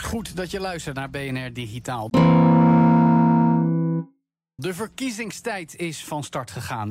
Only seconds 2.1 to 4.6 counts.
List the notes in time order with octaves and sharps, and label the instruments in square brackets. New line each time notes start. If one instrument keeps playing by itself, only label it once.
[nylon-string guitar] E3 C4 [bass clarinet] A#3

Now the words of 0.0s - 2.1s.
Goed dat je luistert naar BNR Digitaal.